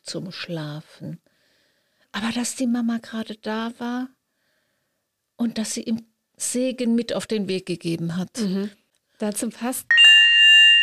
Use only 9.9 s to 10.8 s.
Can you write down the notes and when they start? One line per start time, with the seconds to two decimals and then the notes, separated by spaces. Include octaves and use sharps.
9.91 A#6
9.98 F7
10.04 A6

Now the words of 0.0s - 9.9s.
zum Schlafen. Aber dass die Mama gerade da war und dass sie ihm Segen mit auf den Weg gegeben hat. Dazu passt